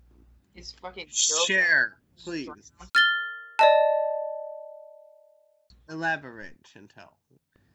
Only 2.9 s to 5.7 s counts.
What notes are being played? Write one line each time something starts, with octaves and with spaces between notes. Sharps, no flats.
F6 A6 G7
D5 D#5 A5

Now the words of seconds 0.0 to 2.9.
His fucking share, please.